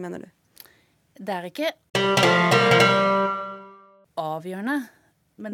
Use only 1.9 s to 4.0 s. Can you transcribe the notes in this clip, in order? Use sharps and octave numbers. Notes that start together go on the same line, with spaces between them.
G3
G3
F3 A3
G3 A#3
F3
G3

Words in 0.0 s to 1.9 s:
mener du? Det er ikke